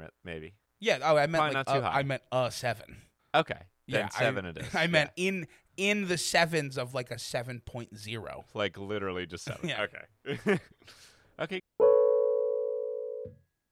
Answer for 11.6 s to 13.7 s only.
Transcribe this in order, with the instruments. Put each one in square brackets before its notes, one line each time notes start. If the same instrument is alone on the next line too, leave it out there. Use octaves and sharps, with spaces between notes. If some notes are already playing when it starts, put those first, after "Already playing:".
[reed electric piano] A4 B4 C#5